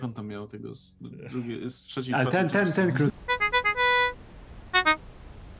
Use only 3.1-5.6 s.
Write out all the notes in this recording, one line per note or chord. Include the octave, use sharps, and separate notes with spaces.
B4
G#4
B4
G#4
B4
F#4
D#4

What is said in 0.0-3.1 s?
on tam miał, tego z, drugie, z trzeciej, Ale ten, ten, ten Król